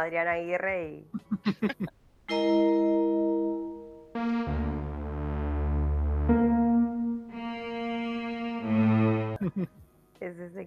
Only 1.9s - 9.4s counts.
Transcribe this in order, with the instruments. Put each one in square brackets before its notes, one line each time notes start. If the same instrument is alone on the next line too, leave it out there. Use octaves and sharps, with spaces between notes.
[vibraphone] G#3 E4 A#4 D#5 A#5
[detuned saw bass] A#3
D2
[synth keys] A#3
[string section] A#3
A2